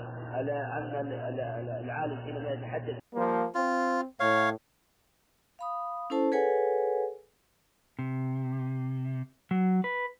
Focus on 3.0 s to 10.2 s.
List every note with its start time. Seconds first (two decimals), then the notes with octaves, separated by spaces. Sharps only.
3.14 F3 G3 A#3
3.55 C4 F4
4.20 A2 C#5 F5
5.59 F5 B5 D#6
6.10 C#4 E4 A4 C5 A5
6.32 G#4 A4 B4 C#5 F#5 G#5
7.99 C3
9.51 F#3
9.84 B4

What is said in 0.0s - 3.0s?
أن العالم حينما يتحدث